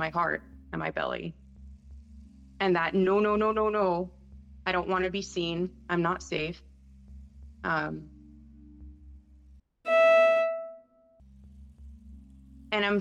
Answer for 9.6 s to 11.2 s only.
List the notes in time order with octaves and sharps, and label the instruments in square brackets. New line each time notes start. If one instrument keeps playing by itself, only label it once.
[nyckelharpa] E5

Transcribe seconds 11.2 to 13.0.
and I'm